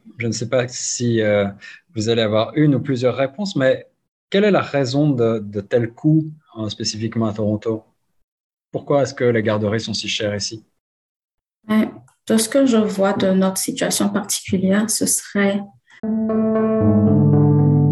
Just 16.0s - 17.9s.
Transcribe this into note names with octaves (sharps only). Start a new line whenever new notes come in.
A3
A3
A3
G#2
D3
D3
B3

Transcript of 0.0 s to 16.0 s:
je ne sais pas si euh, vous allez avoir une ou plusieurs réponses, mais quelle est la raison de, de tel coût spécifiquement à Toronto? Pourquoi est-ce que les garderies sont si chères ici? De ce que je vois de notre situation particulière, ce serait